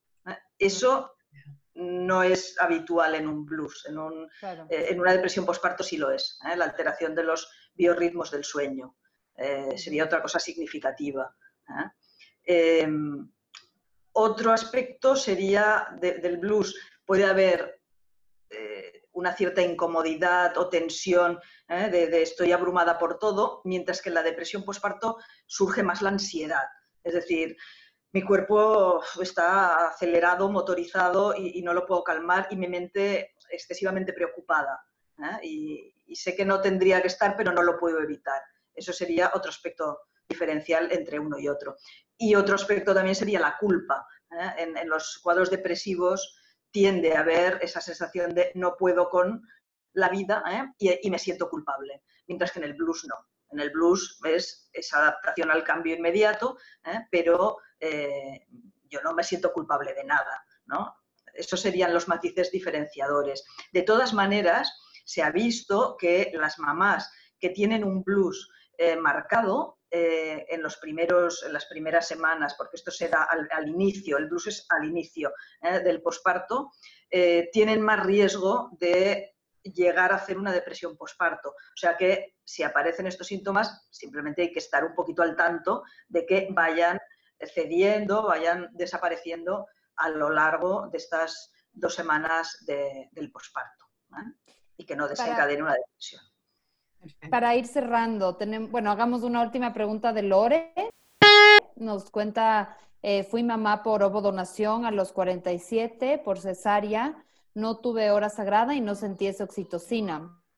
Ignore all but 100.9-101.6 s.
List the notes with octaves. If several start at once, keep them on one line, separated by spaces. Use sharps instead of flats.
G#4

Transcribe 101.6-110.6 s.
Nos cuenta, eh, fui mamá por ovodonación a los 47 por cesárea, no tuve hora sagrada y no sentí esa oxitocina.